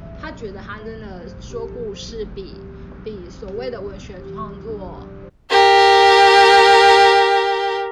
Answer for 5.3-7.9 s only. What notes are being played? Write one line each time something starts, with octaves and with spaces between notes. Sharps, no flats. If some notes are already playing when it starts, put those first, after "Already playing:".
G4 A#4